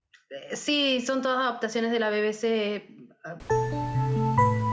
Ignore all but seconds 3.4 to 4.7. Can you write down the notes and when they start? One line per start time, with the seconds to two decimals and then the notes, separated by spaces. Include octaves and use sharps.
3.50 B2 A4 A5
3.72 D4
3.95 C3
4.16 A3
4.37 A2 B4 B5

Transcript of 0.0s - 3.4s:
sí, son todas adaptaciones de la BBC.